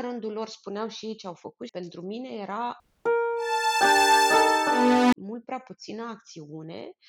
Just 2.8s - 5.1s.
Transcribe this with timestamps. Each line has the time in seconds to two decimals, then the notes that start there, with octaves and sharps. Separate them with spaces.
3.05 A#4
3.36 A5
3.81 D4 G4 G5
4.30 D#4 A4
4.67 B3 D4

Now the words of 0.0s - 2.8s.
rândul lor spuneau și ei ce au făcut. Pentru mine era